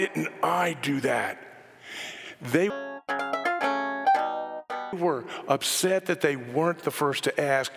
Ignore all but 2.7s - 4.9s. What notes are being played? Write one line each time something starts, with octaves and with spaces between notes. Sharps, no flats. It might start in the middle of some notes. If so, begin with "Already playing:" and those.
Already playing: C#3 F#3 A3 C#4
C#3 F#3
F5
E5
F4 F5
C#3 F#3 A3 C#4
G5
B2 G3 D#4
B2 G3 B3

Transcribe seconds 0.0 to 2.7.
didn't I do that? They